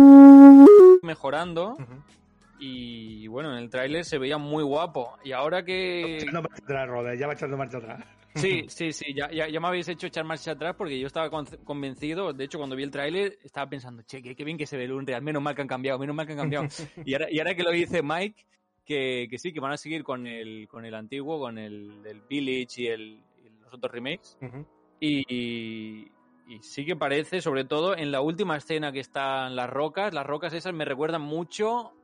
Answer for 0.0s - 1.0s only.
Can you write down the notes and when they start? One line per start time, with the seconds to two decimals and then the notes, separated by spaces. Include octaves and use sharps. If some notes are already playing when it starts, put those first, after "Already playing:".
Already playing: C#4
0.67 G#4
0.80 F#4